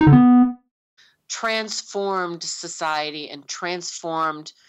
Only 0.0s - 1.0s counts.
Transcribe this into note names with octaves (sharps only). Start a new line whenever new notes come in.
D#4
D3
B3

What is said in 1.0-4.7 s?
transformed society and transformed